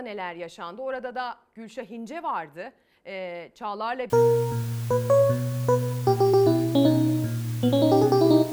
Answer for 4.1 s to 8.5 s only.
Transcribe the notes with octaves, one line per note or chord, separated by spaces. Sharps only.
B2 A#4
A#2
A#2 B4
C#5
B2
B2 B4
A#2 G4
G4
G4
B2 E4
C#4
B2 D#4
A#2
A#2 B3
C#4
D#4
G4
B2 G#4
G4
E4
D#4